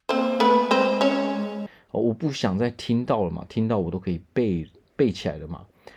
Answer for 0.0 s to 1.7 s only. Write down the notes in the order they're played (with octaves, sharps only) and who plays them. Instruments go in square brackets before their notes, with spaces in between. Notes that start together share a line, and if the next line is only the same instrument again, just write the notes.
[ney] A#3 [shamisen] C4 C5
[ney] A3 [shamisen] B3 B4
[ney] G#3 [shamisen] C4 C5
[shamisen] C#4 C#5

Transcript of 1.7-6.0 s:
哦，我不想再听到了嘛，听到我都可以背背起来了嘛。